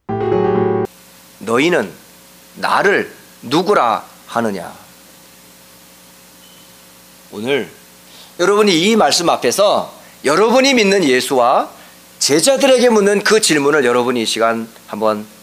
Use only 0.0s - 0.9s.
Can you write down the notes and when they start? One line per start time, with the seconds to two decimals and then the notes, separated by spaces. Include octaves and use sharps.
0.09 A2 G4
0.20 F#4 G#4
0.32 F#3 F#4 G#4
0.44 G4
0.55 A2 F#4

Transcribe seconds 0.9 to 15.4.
너희는 나를 누구라 하느냐 오늘 여러분이 이 말씀 앞에서 여러분이 믿는 예수와 제자들에게 묻는 그 질문을 여러분이 이 시간 한번